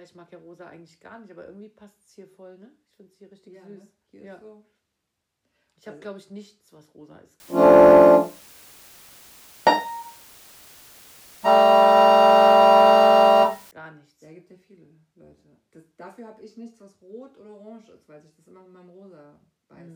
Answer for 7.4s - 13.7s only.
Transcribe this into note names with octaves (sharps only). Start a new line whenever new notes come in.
F3 G3 A3 C#4 D4 F4
A#5
G3 A3 A#5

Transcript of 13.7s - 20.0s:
Gar nichts. Ja, gibt ja viele Leute. Das, dafür habe ich nichts, was rot oder orange ist, weil sich das immer mit meinem Rosa beißt.